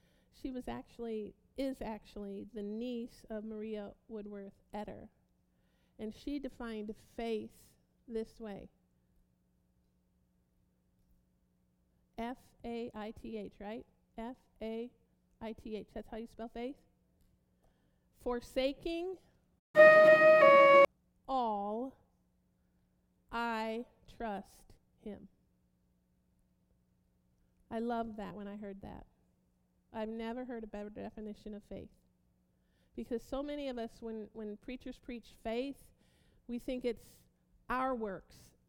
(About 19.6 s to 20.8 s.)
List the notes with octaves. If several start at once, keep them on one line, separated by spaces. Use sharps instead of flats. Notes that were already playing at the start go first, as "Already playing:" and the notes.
D#5
D#5
C#5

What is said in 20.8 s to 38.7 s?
all I trust him. I love that when I heard that. I've never heard a better definition of faith. Because so many of us, when, when preachers preach faith, we think it's our works,